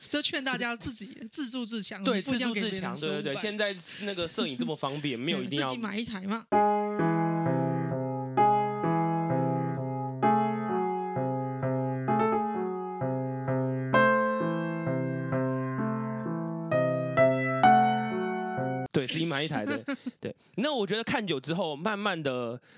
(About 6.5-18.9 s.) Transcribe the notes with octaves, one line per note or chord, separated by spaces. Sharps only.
G#3 G#4
E3
C3
C3
G#3 G#4
E3
C3
C3
A3 G#4
F#3
C3
C3
A3 G#4
A4
G#4
F#3
C3
C3
A3 C5
E3
C3
C3
A3
E3
C3 D#5
C3 E5
A3 F#5
F#3
C3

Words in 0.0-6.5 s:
就劝大家自己自助自强，对，自助自强，对对对。现在那个摄影这么方便，没有 一定要自己买一台吗？